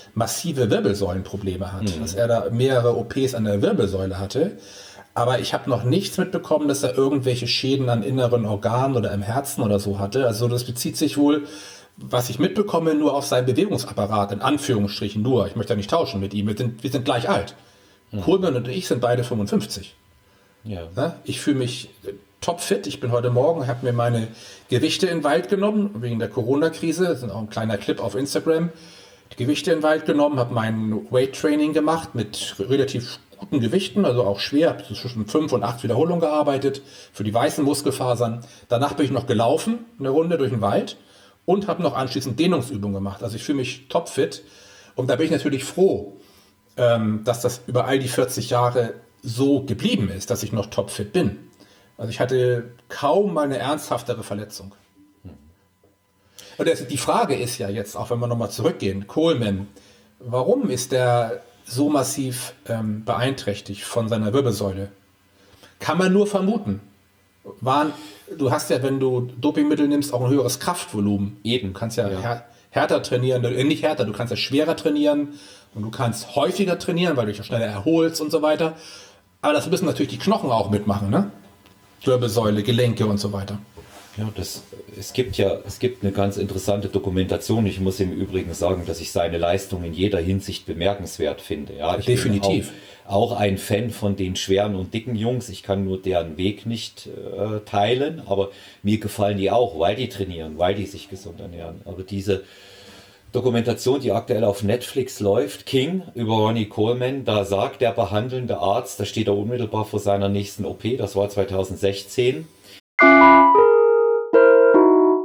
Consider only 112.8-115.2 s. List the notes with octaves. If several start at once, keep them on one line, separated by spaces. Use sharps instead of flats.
C#4 F4 E5 D6 F#6 C7
B5
G#4 A#4
E4 A#4 C5
D#4 E4 F#4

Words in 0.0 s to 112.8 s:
massive Wirbelsäulenprobleme hat, mhm. dass er da mehrere OPs an der Wirbelsäule hatte. Aber ich habe noch nichts mitbekommen, dass er irgendwelche Schäden an inneren Organen oder im Herzen oder so hatte. Also das bezieht sich wohl, was ich mitbekomme, nur auf seinen Bewegungsapparat, in Anführungsstrichen nur. Ich möchte ja nicht tauschen mit ihm. Wir sind, wir sind gleich alt. Mhm. Kohlmann und ich sind beide 55. Ja. Ich fühle mich topfit. Ich bin heute Morgen, habe mir meine Gewichte in den Wald genommen, wegen der Corona-Krise. Das ist auch ein kleiner Clip auf Instagram. Die Gewichte in den Wald genommen, habe mein Weight-Training gemacht mit relativ guten Gewichten, also auch schwer, habe zwischen fünf und acht Wiederholungen gearbeitet für die weißen Muskelfasern. Danach bin ich noch gelaufen, eine Runde durch den Wald und habe noch anschließend Dehnungsübungen gemacht. Also ich fühle mich topfit und da bin ich natürlich froh, ähm, dass das über all die 40 Jahre so geblieben ist, dass ich noch topfit bin. Also ich hatte kaum mal eine ernsthaftere Verletzung. Und die Frage ist ja jetzt, auch wenn wir nochmal zurückgehen, Coleman, warum ist der so massiv ähm, beeinträchtigt von seiner Wirbelsäule? Kann man nur vermuten. waren, du hast ja, wenn du Dopingmittel nimmst, auch ein höheres Kraftvolumen. Eben. Du kannst ja, ja. härter trainieren, äh, nicht härter, du kannst ja schwerer trainieren und du kannst häufiger trainieren, weil du dich ja schneller erholst und so weiter. Aber das müssen natürlich die Knochen auch mitmachen, ne? Wirbelsäule, Gelenke und so weiter. Ja, das, es gibt ja, es gibt eine ganz interessante Dokumentation. Ich muss im Übrigen sagen, dass ich seine Leistung in jeder Hinsicht bemerkenswert finde. Ja, ich Definitiv. Auch, auch, ein Fan von den schweren und dicken Jungs. Ich kann nur deren Weg nicht äh, teilen, aber mir gefallen die auch, weil die trainieren, weil die sich gesund ernähren. Aber diese Dokumentation, die aktuell auf Netflix läuft, King über Ronnie Coleman, da sagt der behandelnde Arzt, da steht er unmittelbar vor seiner nächsten OP, das war 2016